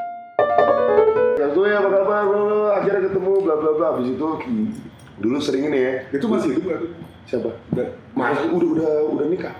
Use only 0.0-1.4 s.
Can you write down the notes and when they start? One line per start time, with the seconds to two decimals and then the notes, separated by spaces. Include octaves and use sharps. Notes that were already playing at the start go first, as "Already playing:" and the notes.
Already playing: F5
0.39 D5
0.49 F5
0.58 D5
0.68 C#5
0.77 B4
0.88 G#4
0.97 A4
1.07 A4
1.16 B4